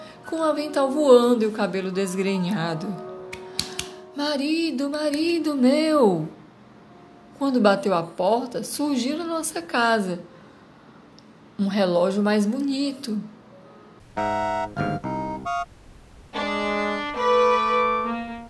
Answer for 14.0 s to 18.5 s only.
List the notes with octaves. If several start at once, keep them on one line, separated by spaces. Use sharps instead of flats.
G#2 E5 F#5 A#5
G1 D#2 G#2 F5 F6
C2 D#4
F5 C#6 D#6
G#3 D4
A3 B4 D6
A#3